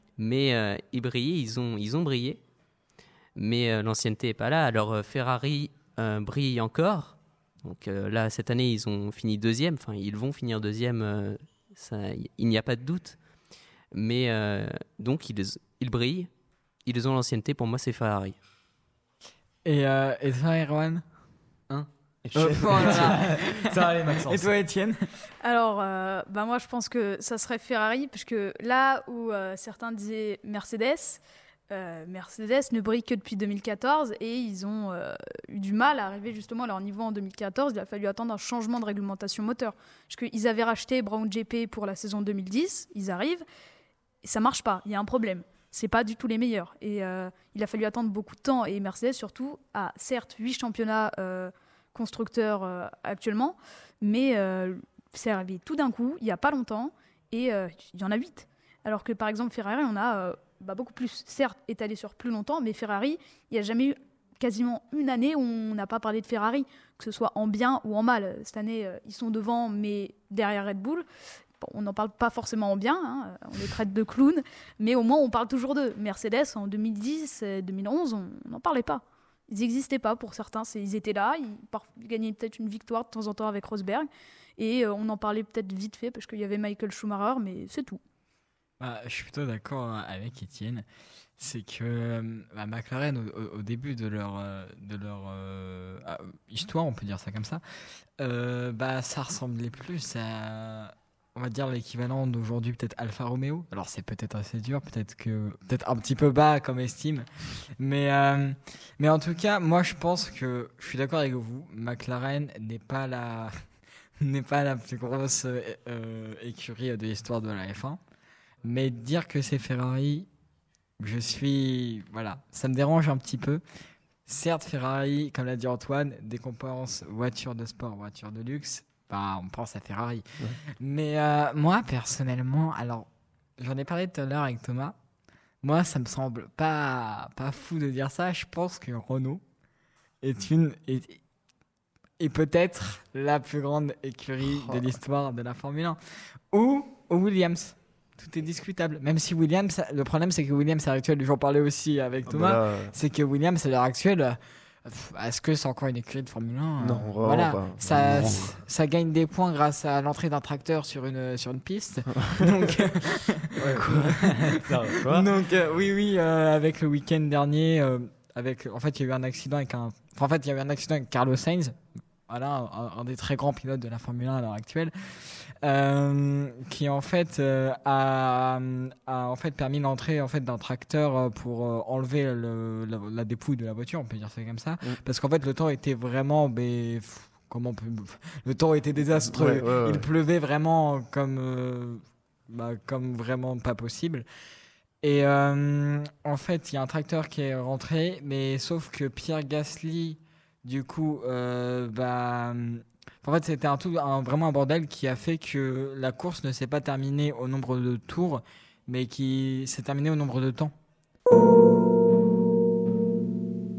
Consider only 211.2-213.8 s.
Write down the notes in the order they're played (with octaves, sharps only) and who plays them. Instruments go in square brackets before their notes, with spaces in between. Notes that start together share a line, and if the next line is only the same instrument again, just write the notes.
[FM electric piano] B4
[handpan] A#2 F#3 A3 [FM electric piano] A#4
[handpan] A#2 F#3 A3
A#2 F#3 A3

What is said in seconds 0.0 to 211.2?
mais euh, ils brillaient, ils ont brillé. Mais euh, l'ancienneté est pas là. Alors euh, Ferrari euh, brille encore. Donc euh, là, cette année, ils ont fini deuxième. Enfin, ils vont finir deuxième. euh, il n'y a pas de doute. Mais euh, donc, ils, ils brillent. Ils ont l'ancienneté. Pour moi, c'est Ferrari. Et, euh, et toi, Erwan? Hein? Euh, oh. Ça va aller, Maxence. Et toi, Étienne? Alors, euh, bah moi je pense que ça serait Ferrari, puisque là où euh, certains disaient Mercedes, euh, Mercedes ne brille que depuis 2014 et ils ont euh, eu du mal à arriver justement à leur niveau en 2014. Il a fallu attendre un changement de réglementation moteur. Parce qu'ils avaient racheté Brown GP pour la saison 2010, ils arrivent, ça marche pas, il y a un problème. C'est pas du tout les meilleurs. Et euh, il a fallu attendre beaucoup de temps. Et Mercedes, surtout, a certes 8 championnats euh, constructeurs euh, actuellement, mais c'est arrivé tout d'un coup, il n'y a pas longtemps, et il y en a 8. Alors que par exemple Ferrari, on a bah, beaucoup plus, certes étalé sur plus longtemps, mais Ferrari, il n'y a jamais eu quasiment une année où on n'a pas parlé de Ferrari, que ce soit en bien ou en mal. Cette année, ils sont devant, mais derrière Red Bull. On n'en parle pas forcément en bien, hein, on les traite de clowns, mais au moins on parle toujours d'eux. Mercedes, en 2010, et 2011, on n'en parlait pas. Ils n'existaient pas pour certains, ils étaient là, ils, gagnaient peut-être une victoire de temps en temps avec Rosberg, et euh, on en parlait peut-être vite fait parce qu'il y avait Michael Schumacher, mais c'est tout. Bah, je suis plutôt d'accord avec Étienne. C'est que euh, bah, McLaren, au, début de leur, euh, de leur euh, ah, histoire, on peut dire ça comme ça, euh, bah, ça ressemblait plus à, on va dire, l'équivalent d'aujourd'hui, peut-être Alfa Romeo. Alors, c'est peut-être assez dur, peut-être que, peut-être un petit peu bas comme estime. Mais, euh, mais en tout cas, moi, je pense que je suis d'accord avec vous. McLaren n'est pas la, n'est pas la plus grosse euh, euh, écurie de l'histoire de la F1. Mais dire que c'est Ferrari, je suis. Voilà, ça me dérange un petit peu. Certes, Ferrari, comme l'a dit Antoine, dès qu'on pense voiture de sport, voiture de luxe, bah, on pense à Ferrari. Mais euh, moi, personnellement, alors, j'en ai parlé tout à l'heure avec Thomas. Moi, ça me semble pas, pas fou de dire ça. Je pense que Renault est une. Est, est peut-être la plus grande écurie de l'histoire de la Formule 1. Ou, ou Williams. Tout est discutable. Même si Williams, le problème c'est que Williams à l'heure actuelle, j'en parlais aussi avec Ah, Thomas, bah euh, c'est que Williams à l'heure actuelle, est-ce que c'est encore une écurie de Formule 1 Non, Euh, vraiment voilà, pas. ça, Non. ça gagne des points grâce à l'entrée d'un tracteur sur une sur une piste. Donc, donc euh, oui, oui, euh, avec le week-end dernier, euh, avec, en fait, il y a eu un accident avec un, enfin, en fait, il y a eu un accident avec Carlos Sainz. Voilà, un, un des très grands pilotes de la Formule 1 à l'heure actuelle, euh, qui en fait euh, a, a en fait permis l'entrée en fait d'un tracteur euh, pour euh, enlever le, la, la dépouille de la voiture, on peut dire ça comme ça, Mm. parce qu'en fait le temps était vraiment, ben, comment on peut, le temps était désastreux, Ouais, ouais, ouais. il pleuvait vraiment comme, bah, comme vraiment pas possible. Et euh, en fait, il y a un tracteur qui est rentré, mais sauf que Pierre Gasly, du coup, euh, bah, en fait, c'était un tout, un, vraiment un bordel qui a fait que la course ne s'est pas terminée au nombre de tours, mais qui s'est terminée au nombre de temps.